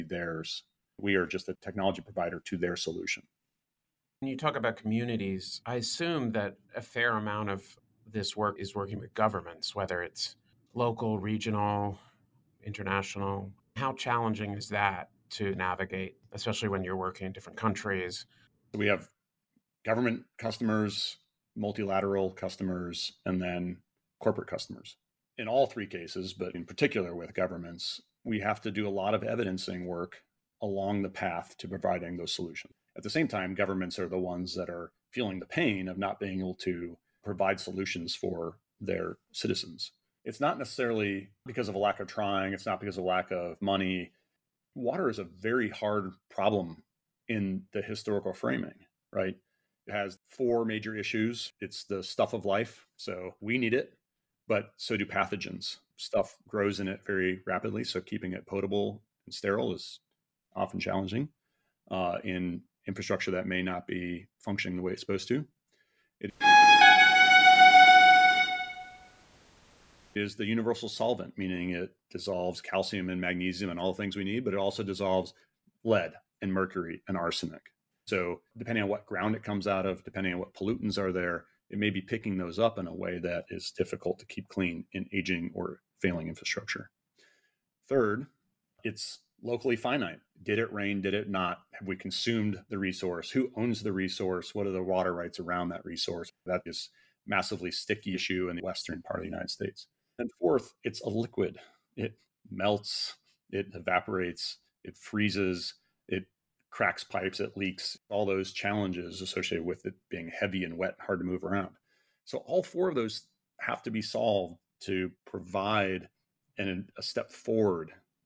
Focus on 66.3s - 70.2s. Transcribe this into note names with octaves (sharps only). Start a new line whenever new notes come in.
G#5
F#5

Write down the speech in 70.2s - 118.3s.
is the universal solvent, meaning it dissolves calcium and magnesium and all the things we need, but it also dissolves lead and mercury and arsenic. So, depending on what ground it comes out of, depending on what pollutants are there, it may be picking those up in a way that is difficult to keep clean in aging or failing infrastructure. Third, it's locally finite. Did it rain? Did it not? Have we consumed the resource? Who owns the resource? What are the water rights around that resource? That is massively sticky issue in the western part of the United States. And fourth, it's a liquid. It melts, it evaporates, it freezes, it cracks pipes, it leaks, all those challenges associated with it being heavy and wet, hard to move around. So all four of those have to be solved to provide an, a step forward